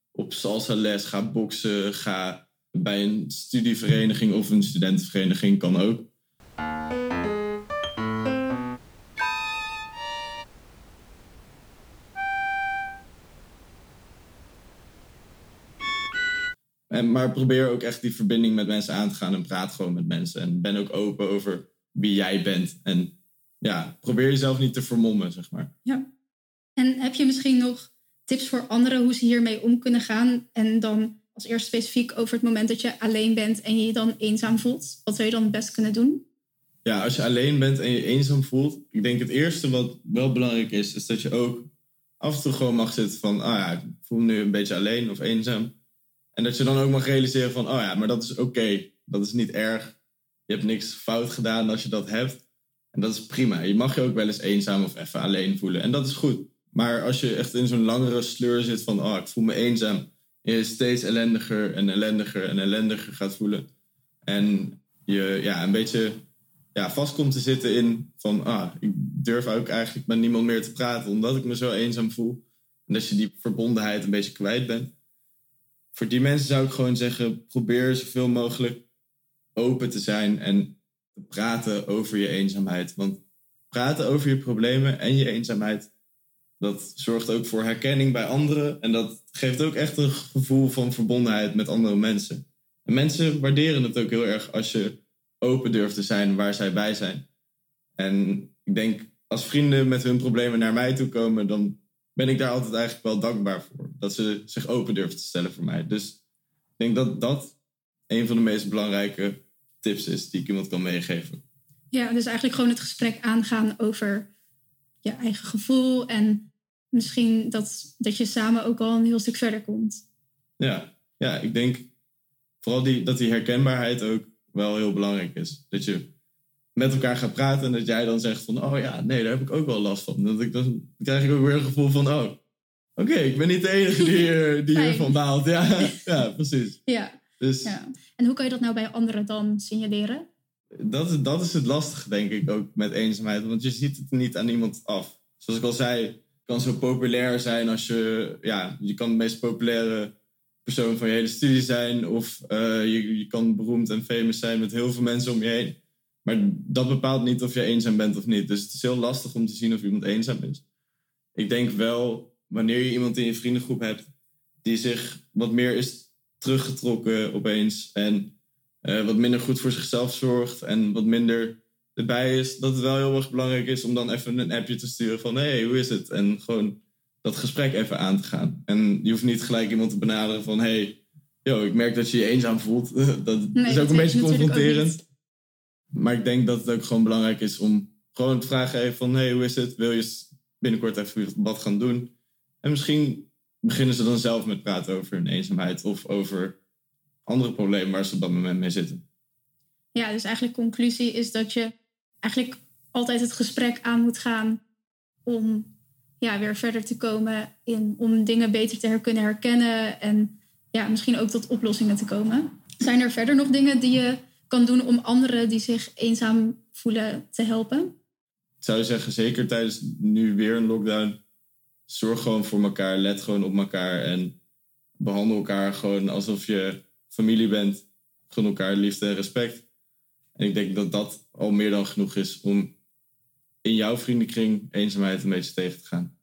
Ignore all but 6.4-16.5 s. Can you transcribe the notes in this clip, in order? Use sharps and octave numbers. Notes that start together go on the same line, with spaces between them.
D#2
B3
F2
G#3
D5
G7
A2
C4
B2
A5 B5 D#6 G6 C#7
D5 A#5
G5
C#6 A6
F#6 B6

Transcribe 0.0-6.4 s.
op salsa les, ga boksen, ga bij een studievereniging of een studentenvereniging, kan ook.